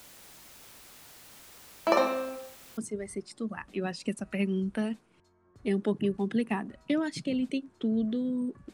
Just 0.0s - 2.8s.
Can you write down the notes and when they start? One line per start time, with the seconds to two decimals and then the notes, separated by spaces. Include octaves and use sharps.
1.87 E4
1.92 D5
1.97 C4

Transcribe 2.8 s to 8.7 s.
ou se vai ser titular. Eu acho que essa pergunta é um pouquinho complicada. Eu acho que ele tem tudo